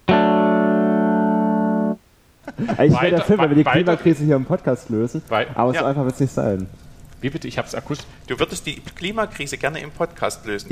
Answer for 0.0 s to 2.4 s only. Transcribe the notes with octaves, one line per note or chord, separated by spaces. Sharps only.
F#3 A3 D4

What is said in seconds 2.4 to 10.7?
Eigentlich wäre der Film, wenn wir die Klimakrise hier im Podcast lösen. Wei- Aber so Ja. einfach wird es nicht sein. Wie bitte, ich habe es akustisch. Du würdest die Klimakrise gerne im Podcast lösen.